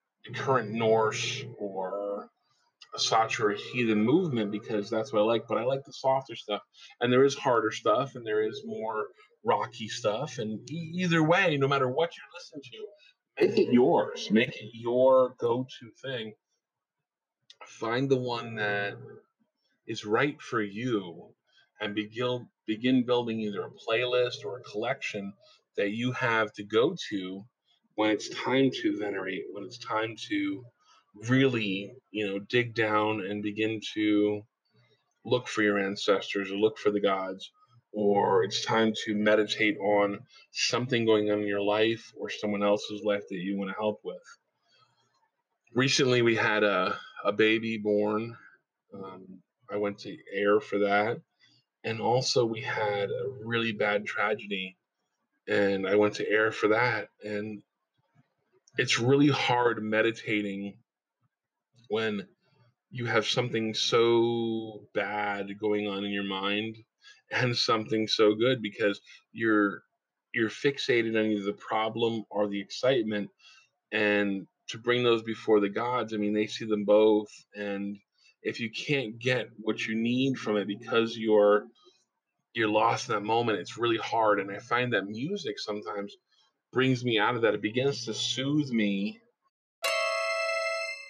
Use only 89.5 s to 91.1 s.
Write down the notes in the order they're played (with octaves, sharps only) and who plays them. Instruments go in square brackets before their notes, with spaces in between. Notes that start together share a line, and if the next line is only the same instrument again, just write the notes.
[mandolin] C#5 D#5 [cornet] E5 [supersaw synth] C7 E7